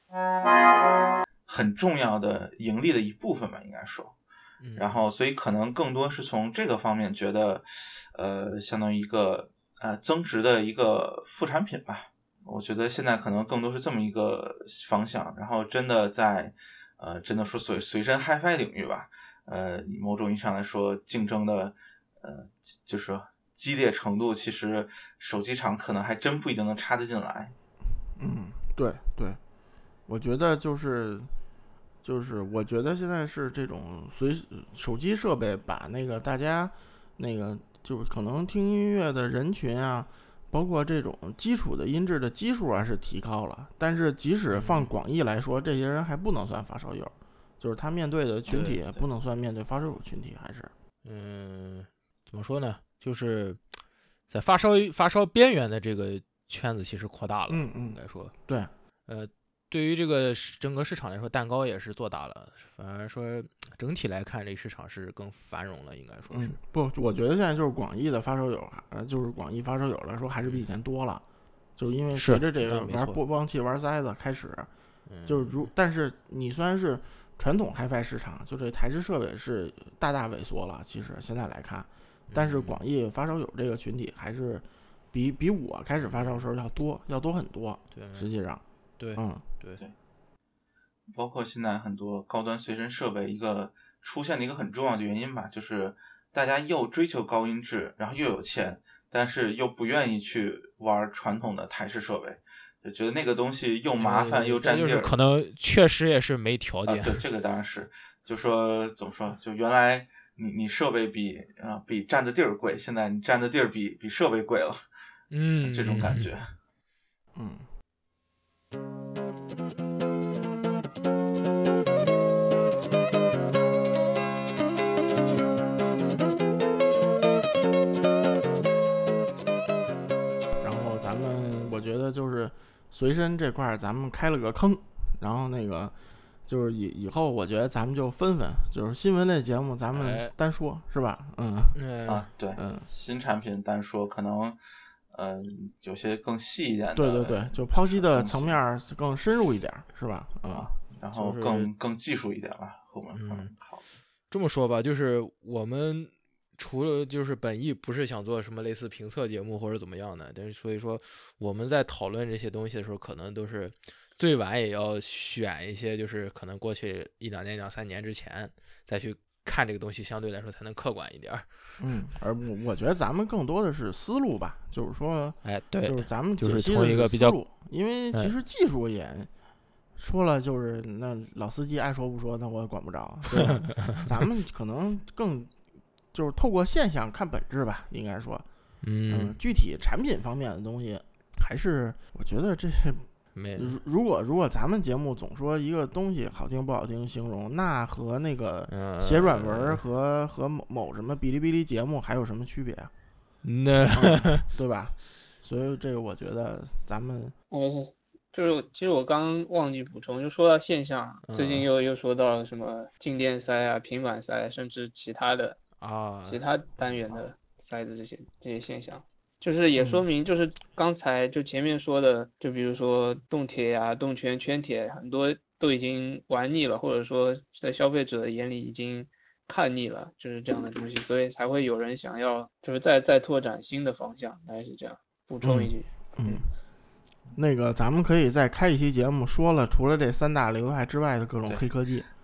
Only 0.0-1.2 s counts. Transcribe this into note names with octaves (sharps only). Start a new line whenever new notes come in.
F#3
B3 F4 G#4 D#5
F#3